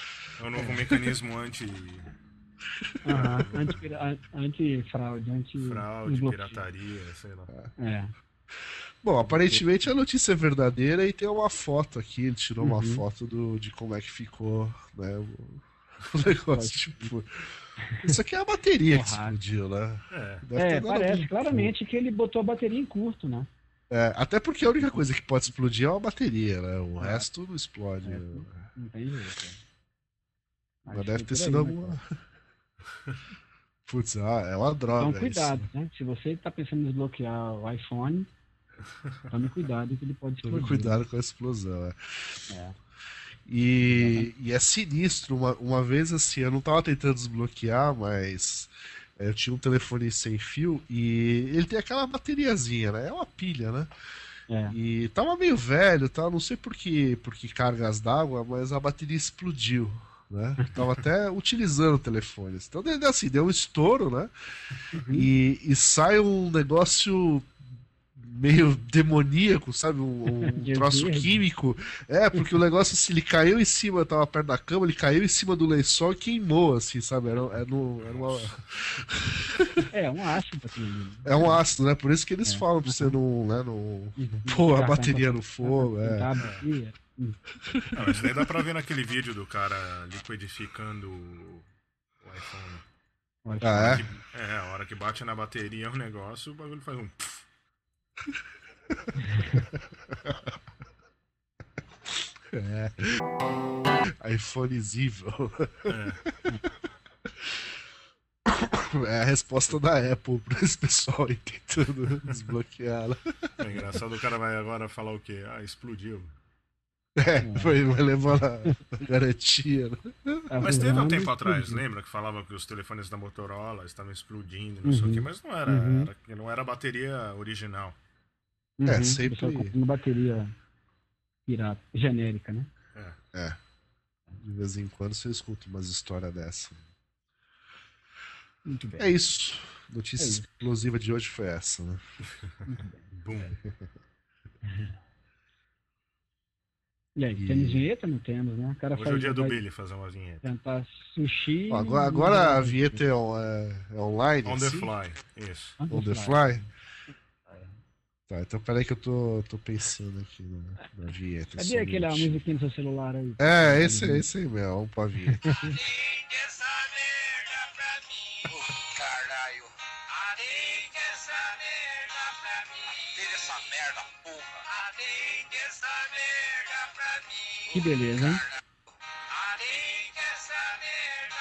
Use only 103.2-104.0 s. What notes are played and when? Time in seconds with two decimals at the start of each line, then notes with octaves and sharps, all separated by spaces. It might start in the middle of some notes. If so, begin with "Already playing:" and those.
Already playing: E3 G3 B3
103.40 C3
103.85 E3 G3 B3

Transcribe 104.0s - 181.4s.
iPhoneível. É. É a resposta da Apple pra esse pessoal aí tentando desbloqueá-la. É engraçado, o cara vai agora falar o quê? Ah, explodiu. É, foi, vai levar a garantia. Né? É, mas teve um tempo atrás, lembra? Que falava que os telefones da Motorola estavam explodindo, não uhum. sei o que, uhum. mas não era, uhum. era, não era a bateria original. Uhum, é, sempre. Uma bateria pirata, genérica, né? É. é. De vez em quando você escuta umas histórias dessa. Muito bem. É isso. Notícia é isso. explosiva de hoje foi essa, né? Bum. E aí, e... temos vinheta? Não temos, né? O cara Hoje faz, é o dia do Billy fazer uma vinheta. Tentar sushi. Agora, agora a vinheta é, é, é online? On the fly, isso. On, On the, fly. fly? Tá, então peraí que eu tô, tô pensando aqui na, na vinheta. Cadê aquela musiquinha no seu celular aí? É, esse, esse aí mesmo, vamos pra vinheta. Que beleza, hein?